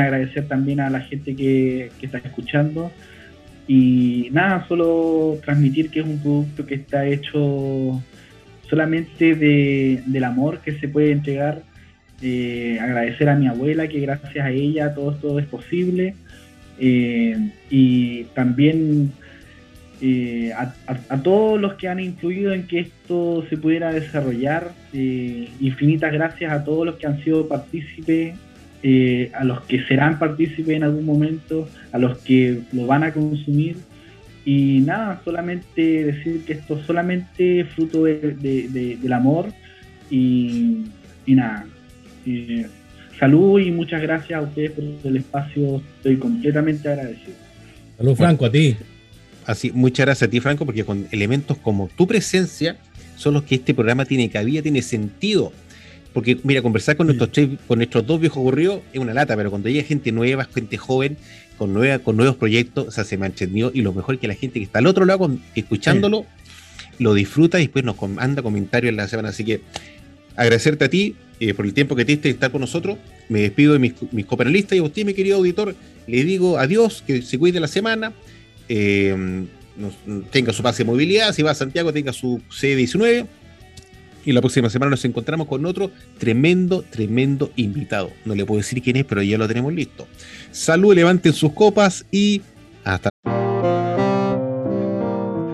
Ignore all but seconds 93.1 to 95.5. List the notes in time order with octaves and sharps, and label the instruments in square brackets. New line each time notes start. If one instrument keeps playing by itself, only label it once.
[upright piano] A#2 [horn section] G3
[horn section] F3 [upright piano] C4
[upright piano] C3 [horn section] G3
[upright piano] C4
[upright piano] A2 [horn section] G3
[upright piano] A#3
E3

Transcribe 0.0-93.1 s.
agradecer también a la gente que, que está escuchando. Y nada, solo transmitir que es un producto que está hecho solamente de, del amor que se puede entregar. Eh, agradecer a mi abuela que gracias a ella todo esto es posible. Eh, y también eh, a, todos los que han influido en que esto se pudiera desarrollar. infinitas gracias a todos los que han sido partícipes eh, a los que serán partícipes en algún momento, a los que lo van a consumir. Y nada, solamente decir que esto es solamente fruto del amor y, nada. salud y muchas gracias a ustedes por el espacio, estoy completamente agradecido. Salud Franco, a ti. Así, muchas gracias a ti Franco, porque con elementos como tu presencia son los que este programa tiene cabida, tiene sentido porque, mira, conversar con nuestros con nuestros dos viejos aburridos es una lata, pero cuando llega gente nueva, gente joven, con, nueva, con nuevos proyectos, o sea, se me entendido y lo mejor es que la gente que está al otro lado escuchándolo lo disfruta y después nos manda comentarios en la semana. Así que agradecerte a ti eh, por el tiempo que tienes de estar con nosotros. Me despido de mis, mis copanelistas y a usted, mi querido auditor, le digo adiós, que se cuide la semana. Eh, tenga su pase de movilidad, si va a Santiago tenga su C19 y la próxima semana nos encontramos con otro tremendo, tremendo invitado. No le puedo decir quién es, pero ya lo tenemos listo. Salud, levanten sus copas y hasta